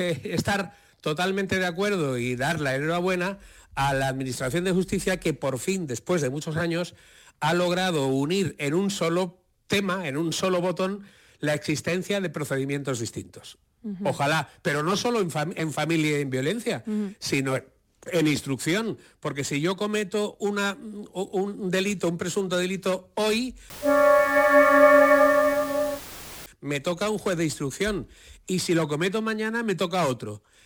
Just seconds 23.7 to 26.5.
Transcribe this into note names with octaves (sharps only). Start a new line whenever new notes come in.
C#4 D5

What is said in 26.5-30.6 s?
me toca un juez de instrucción, y si lo cometo mañana, me toca otro.